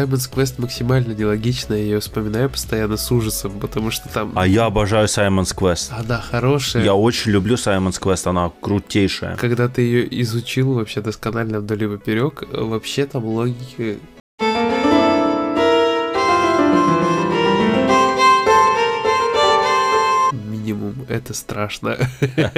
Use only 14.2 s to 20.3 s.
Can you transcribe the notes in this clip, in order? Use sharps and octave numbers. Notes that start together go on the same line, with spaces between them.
A3 A4
A#3
C4 A4
D4
E4
D4
E4 A#4
G4 C5
F4
E4
D4
F3 C5
E3
F3 C5
G3
G3 A#4
G3
A3
C4
G4 C5
C5
A4 C5
A#4
A4 C5
A#4
A4 D5
G4
A4
C5
A4